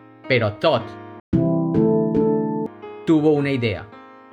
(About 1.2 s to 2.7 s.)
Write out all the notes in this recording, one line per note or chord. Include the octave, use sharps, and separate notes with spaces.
C3 E3 G3 C4 E4
D3 A3 E4 A4
A3 D4 A4